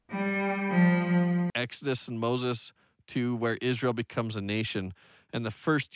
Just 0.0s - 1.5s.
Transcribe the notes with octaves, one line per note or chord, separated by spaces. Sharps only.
G3
F3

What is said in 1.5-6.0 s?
Exodus and Moses to where Israel becomes a nation. And the first